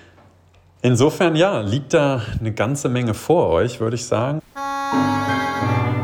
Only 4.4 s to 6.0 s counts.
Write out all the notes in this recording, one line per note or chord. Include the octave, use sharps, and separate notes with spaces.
C#4
G#1 D3 A#5
F1 G6 C7
G#2 B2 D4